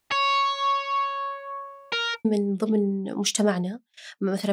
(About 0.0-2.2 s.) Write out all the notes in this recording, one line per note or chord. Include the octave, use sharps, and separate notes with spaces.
C#5
A#4